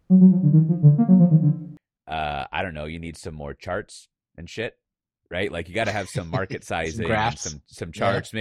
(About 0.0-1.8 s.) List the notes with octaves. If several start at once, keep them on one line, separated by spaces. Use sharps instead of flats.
F#3
F#3
F3
D3
D#3
F3
D3
A#3
F#3
F3
D#3
D3